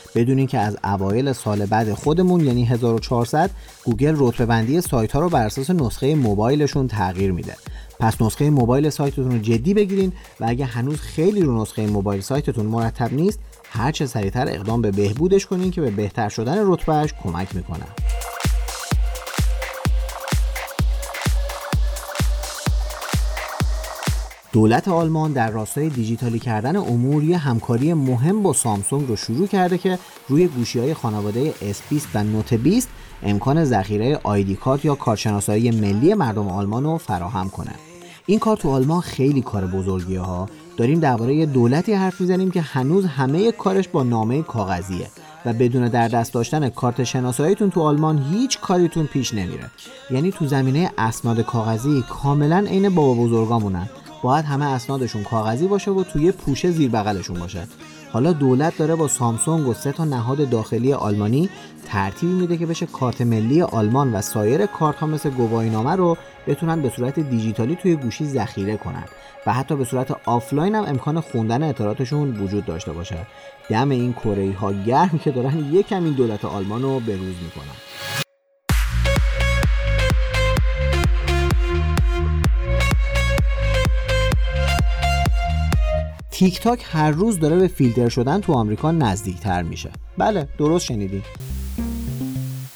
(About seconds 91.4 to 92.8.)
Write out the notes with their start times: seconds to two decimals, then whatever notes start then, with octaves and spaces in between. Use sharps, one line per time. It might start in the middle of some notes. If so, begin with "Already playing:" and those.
Already playing: C3
91.50 C2
91.78 C2 A#3
92.07 C3
92.21 C4
92.35 C3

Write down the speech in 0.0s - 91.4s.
بدونین که از اوایل سال بعد خودمون یعنی 1400 گوگل رتبه بندی سایت ها رو بر اساس نسخه موبایلشون تغییر میده. پس نسخه موبایل سایتتون رو جدی بگیرین و اگه هنوز خیلی رو نسخه موبایل سایتتون مرتب نیست هر چه سریعتر اقدام به بهبودش کنین که به بهتر شدن رتبهش کمک می‌کنه. دولت آلمان در راستای دیجیتالی کردن امور یه همکاری مهم با سامسونگ رو شروع کرده که روی گوشی های خانواده S20 و نوت 20 امکان ذخیره آیدی کارت یا کارشناسایی ملی مردم آلمان رو فراهم کنه. این کار تو آلمان خیلی کار بزرگیه ها. داریم درباره دولتی حرف می‌زنیم که هنوز همه کارش با نامه کاغذیه و بدون در دست داشتن کارت شناساییتون تو آلمان هیچ کاریتون پیش نمیره. یعنی تو زمینه اسناد کاغذی کاملا عین بابا بزرگامونن باید همه اسنادشون کاغذی باشه و توی پوشه زیر بغلشون باشه. حالا دولت داره با سامسونگ و سه تا نهاد داخلی آلمانی ترتیبی میده که بشه کارت ملی آلمان و سایر کارت ها مثل گواهینامه رو بتونن به صورت دیجیتالی توی گوشی ذخیره کنن. و حتی به صورت آفلاین هم امکان خوندن اطلاعاتشون وجود داشته باشه. دم این کره ها گرم که دارن یکم این دولت آلمان رو بروز می‌کنن. تیک تاک هر روز داره به فیلتر شدن تو آمریکا نزدیکتر میشه. بله درست شنیدی